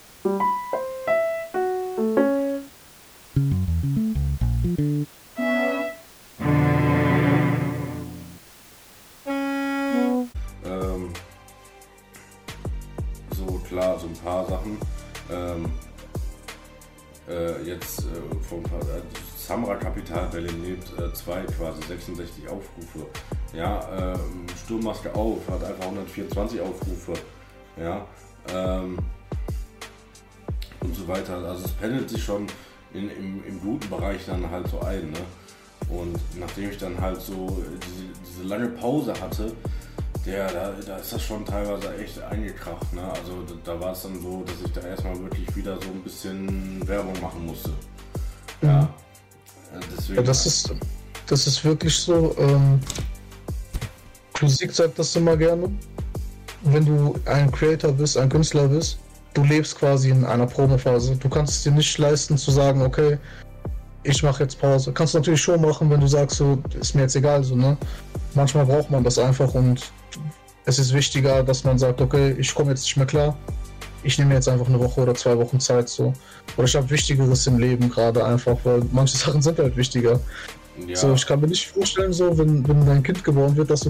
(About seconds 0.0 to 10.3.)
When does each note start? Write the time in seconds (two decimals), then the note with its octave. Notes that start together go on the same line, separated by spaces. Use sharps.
0.25 G3
0.40 B5
0.73 C5
1.07 E5
1.54 F#4
1.98 A3
2.17 C#4
3.36 C#3
3.51 F#2
3.68 E2
3.83 C#3
3.96 A3
4.15 C#2
4.41 A#1
4.64 F3
4.78 D3
5.38 B3 C#4 D4 E5
6.41 F2 B2 D3
9.28 C#4
9.91 B3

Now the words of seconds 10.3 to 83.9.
ähm, so klar, so ein paar Sachen. Ähm, äh, jetzt äh, von äh, Samra Kapital Berlin lebt 2 äh, quasi 66 Aufrufe. Ja, ähm, Sturmmaske auf hat einfach 124 Aufrufe. Ja, ähm, und so weiter. Also es pendelt sich schon in, im, im guten Bereich dann halt so ein. Ne? Und nachdem ich dann halt so diese, diese lange Pause hatte, der, da, da ist das schon teilweise echt eingekracht. Ne? Also da, da war es dann so, dass ich da erstmal wirklich wieder so ein bisschen Werbung machen musste. Ja. Äh, deswegen ja, das ist, das ist wirklich so. Ähm, Musik sagt das immer gerne. Wenn du ein Creator bist, ein Künstler bist, du lebst quasi in einer Promophase. Du kannst es dir nicht leisten zu sagen, okay, ich mache jetzt Pause. Kannst du natürlich schon machen, wenn du sagst, so, ist mir jetzt egal, so, ne? Manchmal braucht man das einfach und es ist wichtiger, dass man sagt, okay, ich komme jetzt nicht mehr klar. Ich nehme jetzt einfach eine Woche oder zwei Wochen Zeit, so. Oder ich habe Wichtigeres im Leben gerade einfach, weil manche Sachen sind halt wichtiger. Ja. So, ich kann mir nicht vorstellen, so, wenn, wenn dein Kind geboren wird, dass du